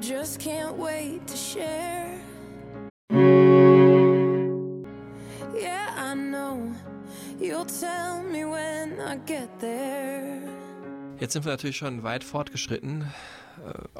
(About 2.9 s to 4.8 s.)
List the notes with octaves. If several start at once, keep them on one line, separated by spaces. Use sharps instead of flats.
C#3 F#3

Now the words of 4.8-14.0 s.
Yeah, I know you'll tell me when I get there. Jetzt sind wir natürlich schon weit fortgeschritten, äh,